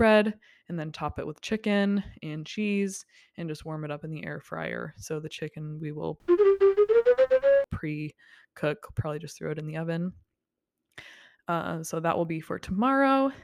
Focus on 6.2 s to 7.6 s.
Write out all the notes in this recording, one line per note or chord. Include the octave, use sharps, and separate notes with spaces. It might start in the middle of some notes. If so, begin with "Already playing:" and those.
F4
G#4
G4
G4
G#4
A4
A#4
B4
C5
C5
C#5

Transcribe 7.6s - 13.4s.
pre cook, probably just throw it in the oven. Uh, so that will be for tomorrow.